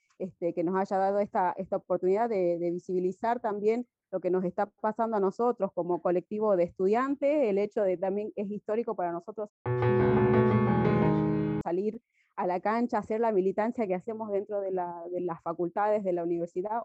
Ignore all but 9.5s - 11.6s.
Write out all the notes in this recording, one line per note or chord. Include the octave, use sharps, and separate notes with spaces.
B2
B2
G#3
C#2
A3
B2
B2 A3
B2 G#3
E2 F#3
D#3 G#3
D#3 D#4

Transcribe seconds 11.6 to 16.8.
salir a la cancha, hacer la militancia que hacemos dentro de, las facultades de la universidad,